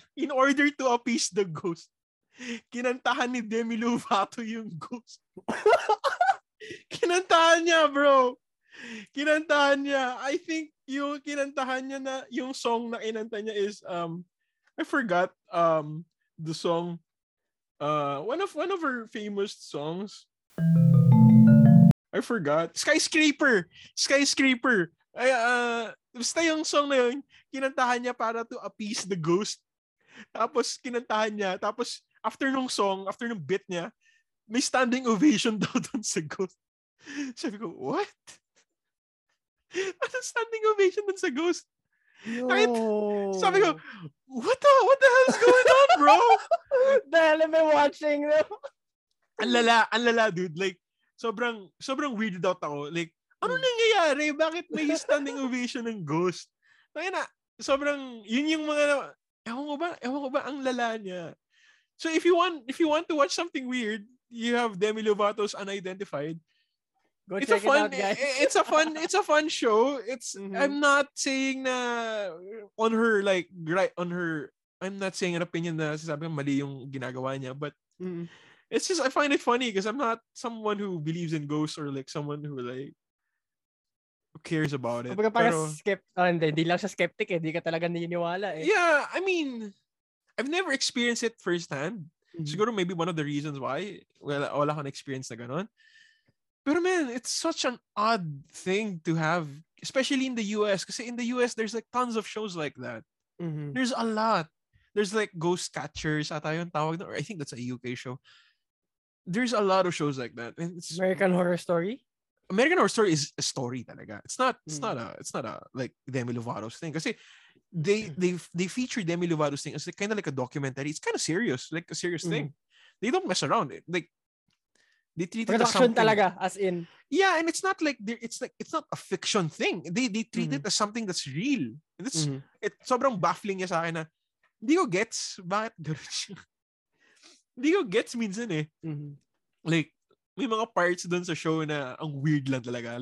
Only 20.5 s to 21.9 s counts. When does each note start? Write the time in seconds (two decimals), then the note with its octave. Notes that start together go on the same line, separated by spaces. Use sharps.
20.58 E3
20.76 C3
20.94 B2
21.12 A3
21.30 A3
21.47 D3
21.66 F3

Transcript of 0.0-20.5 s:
in order to appease the ghost, kinantahan ni Demi Lovato yung ghost. kinantahan niya, bro. Kinantahan niya. I think yung kinantahan niya na, yung song na kinanta niya is, um, I forgot, um, the song, uh, one of, one of her famous songs.